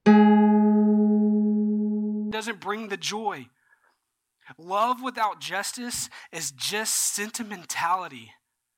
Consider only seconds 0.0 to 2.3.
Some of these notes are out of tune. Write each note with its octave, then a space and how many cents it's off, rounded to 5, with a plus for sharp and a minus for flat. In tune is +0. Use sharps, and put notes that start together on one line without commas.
G#3 +35 G#4 +0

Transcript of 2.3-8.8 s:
doesn't bring the joy. Love without justice is just sentimentality.